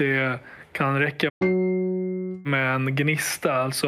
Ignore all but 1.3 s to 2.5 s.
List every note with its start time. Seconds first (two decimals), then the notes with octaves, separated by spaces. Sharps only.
1.41 F#3 C7